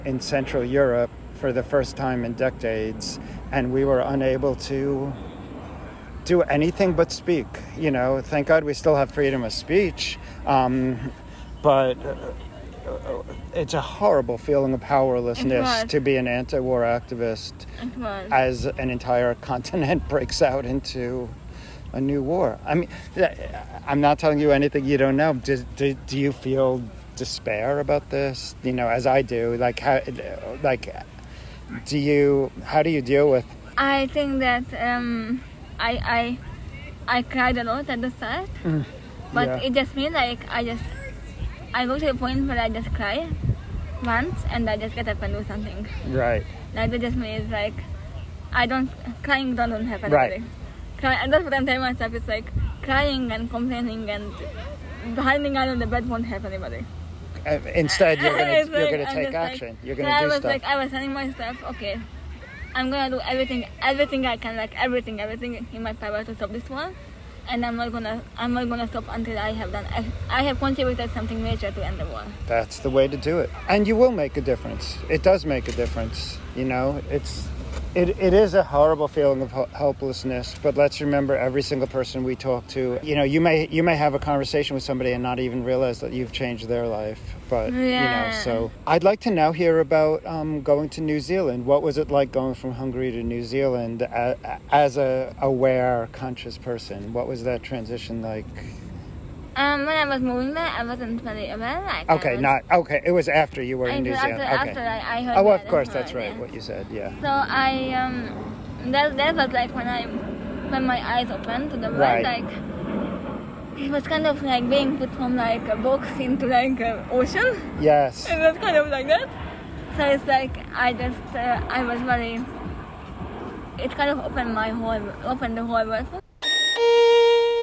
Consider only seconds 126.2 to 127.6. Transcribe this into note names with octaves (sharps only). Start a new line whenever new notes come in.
A#6
A#4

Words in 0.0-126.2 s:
in Central Europe for the first time in decades, and we were unable to do anything but speak. You know, thank God we still have freedom of speech, um, but uh, it's a horrible feeling of powerlessness to be an anti-war activist as an entire continent breaks out into a new war. I mean, I'm not telling you anything you don't know. Do, do, do you feel despair about this? You know, as I do. Like how, like, do you? How do you deal with? I think that um, I I I cried a lot at the start, but yeah. it just means like I just I go to a point where I just cry once and I just get up and do something. Right. Like that just means like I don't crying don't, don't happen. Right. Really. Cry, and that's what I'm telling myself. It's like crying and complaining and hiding out on the bed won't help anybody. Uh, Instead, you're gonna It's you're gonna I'm take just like- action. you're gonna I do was stuff. like, I was telling myself, okay, I'm gonna do everything, everything I can, like everything, everything in my power to stop this war, and I'm not gonna, I'm not gonna stop until I have done, I, I have contributed something major to end the war. That's the way to do it. And you will make a difference. It does make a difference. You know, it's it, it is a horrible feeling of helplessness, but let's remember every single person we talk to, you know, you may you may have a conversation with somebody and not even realize that you've changed their life. But you know, so I'd like to now hear about um, going to New Zealand. What was it like going from Hungary to New Zealand a, as a aware, conscious person? What was that transition like? Um, when I was moving there, I wasn't very aware. Like, Okay, was, not okay. It was after you were in New after, Zealand. Okay. after I, I heard Oh, that, of course, that's right. What you said, yeah. So I um that that was like when I when my eyes opened to the world Right. like it was kind of like being put from like a box into like an ocean. Yes. It was kind of like that. So it's like I just uh, I was very it kind of opened my whole opened the whole world for